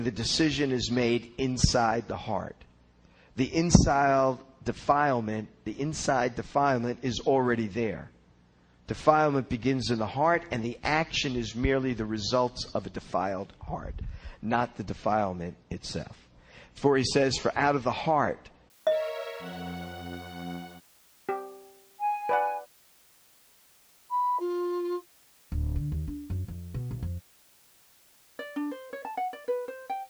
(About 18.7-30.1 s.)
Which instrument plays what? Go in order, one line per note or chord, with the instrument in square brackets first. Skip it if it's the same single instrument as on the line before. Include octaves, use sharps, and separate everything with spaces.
[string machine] A#4 C#5 E5 [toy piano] D#5
[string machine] F2 F#5
[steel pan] G4
[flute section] G#5
[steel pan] B4 D5 F#5
[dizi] B5
F4
[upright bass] D1
D3
D#2
D4
F#2
F2
B2
B1
F2
[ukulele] D5
D4
C5
C#5
A5
F#5
D5
B4
C5
G5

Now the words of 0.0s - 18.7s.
the decision is made inside the heart. The inside defilement, the inside defilement is already there. Defilement begins in the heart, and the action is merely the results of a defiled heart, not the defilement itself. For he says, For out of the heart